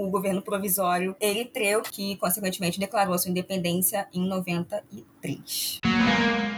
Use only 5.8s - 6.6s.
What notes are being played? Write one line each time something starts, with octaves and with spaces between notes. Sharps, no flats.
F#3 A#3
B3
G#3 A#3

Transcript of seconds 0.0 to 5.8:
o governo provisório eritreu, que consequentemente declarou sua independência em 93.